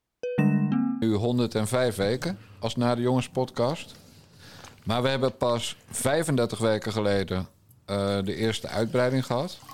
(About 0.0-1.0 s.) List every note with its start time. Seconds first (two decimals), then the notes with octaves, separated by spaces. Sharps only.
0.23 B4
0.38 D3 G3 G#3 D4 A#6 E7
0.72 A#3 C4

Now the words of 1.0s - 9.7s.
nu 105 weken als Na de Jongens podcast. Maar we hebben pas 35 weken geleden eh, de eerste uitbreiding gehad...